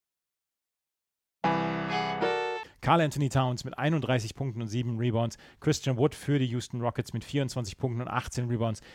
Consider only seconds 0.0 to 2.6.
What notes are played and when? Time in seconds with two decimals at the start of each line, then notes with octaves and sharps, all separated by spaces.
1.44 C2 E3 G#5 B5
1.88 G#4 F#5
2.21 F#4 A4 A#4 D5